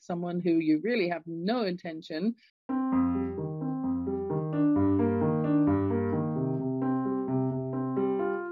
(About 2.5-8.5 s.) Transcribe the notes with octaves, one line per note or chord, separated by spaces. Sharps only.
C4
F2
G3
D#3
C4
F2
G3
D#3
D4
G2
A#3
D#3
D4
G2
A#3
D#3
C3
C3
C4
G3
C3
C3
C4
G3
F4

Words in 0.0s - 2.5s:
someone who you really have no intention,